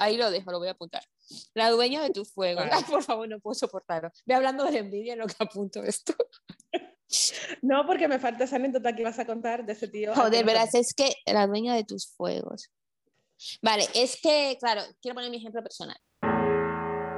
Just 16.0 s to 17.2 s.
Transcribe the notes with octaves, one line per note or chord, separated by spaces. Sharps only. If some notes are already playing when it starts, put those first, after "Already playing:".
E2 A2 G#4